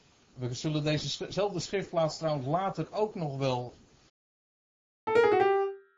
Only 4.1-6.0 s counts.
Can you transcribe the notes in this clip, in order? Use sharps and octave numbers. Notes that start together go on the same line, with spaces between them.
A4
A#4
G#4
F#4
G4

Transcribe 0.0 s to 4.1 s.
We zullen dezezelfde schriftplaats trouwens later ook nog wel